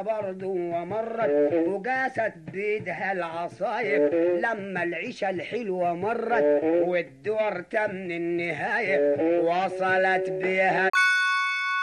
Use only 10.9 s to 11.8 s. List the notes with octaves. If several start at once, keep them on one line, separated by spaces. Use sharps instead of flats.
C#6 F#6 C#7